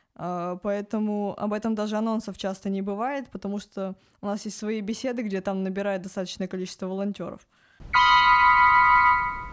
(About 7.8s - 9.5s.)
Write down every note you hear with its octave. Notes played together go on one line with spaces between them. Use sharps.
B5 C6 D#6 F6 B6 C#7